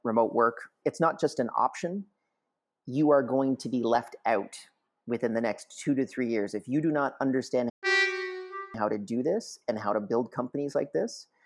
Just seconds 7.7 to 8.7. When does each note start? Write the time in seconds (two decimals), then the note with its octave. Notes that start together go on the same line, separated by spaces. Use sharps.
7.84 F#4 G4
8.50 G4